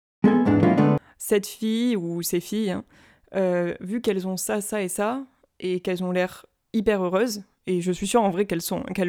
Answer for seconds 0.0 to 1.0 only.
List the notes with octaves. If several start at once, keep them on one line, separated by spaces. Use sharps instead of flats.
G#3 B3 A4 G#5
E2 G#2 E3 D4
F#3 G#3 A#3 C#4 E4 F4
D3 G#3 A3 B3 D4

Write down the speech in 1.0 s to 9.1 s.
cette fille ou ces filles, hein, euh, vu qu'elles ont ça, ça et ça, et qu'elles ont l'air hyper heureuses, et je suis sûre en vrai qu'elles sont, qu'elles